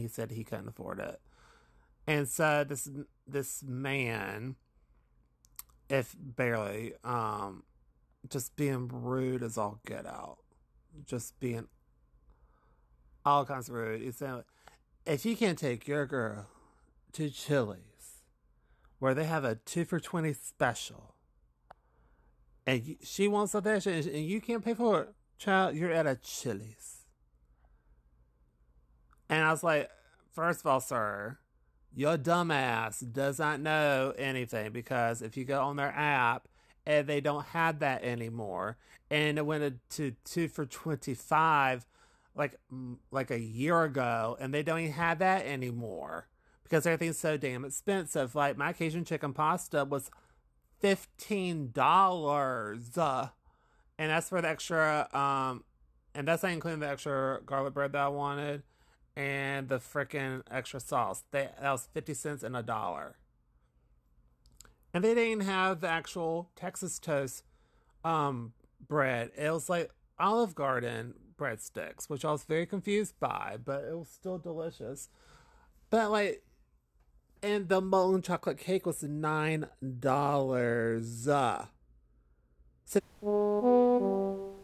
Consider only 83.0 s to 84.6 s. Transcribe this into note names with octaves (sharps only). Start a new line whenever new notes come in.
G#3
B3
G3